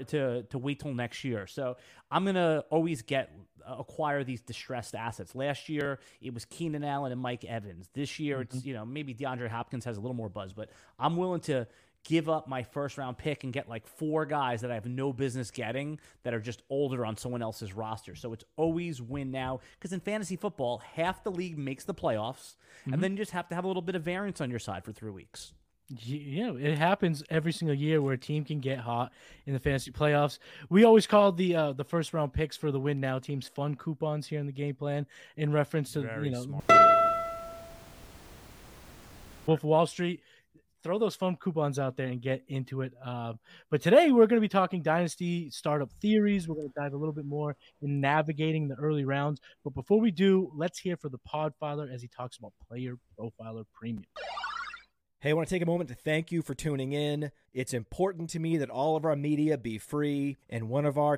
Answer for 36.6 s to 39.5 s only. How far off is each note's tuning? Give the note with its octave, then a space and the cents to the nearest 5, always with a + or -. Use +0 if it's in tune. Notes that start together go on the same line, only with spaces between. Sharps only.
E5 +25